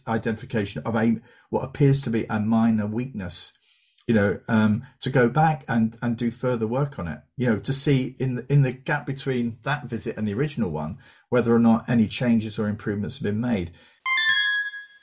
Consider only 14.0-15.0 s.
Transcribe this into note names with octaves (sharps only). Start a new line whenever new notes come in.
C6
A6
G#6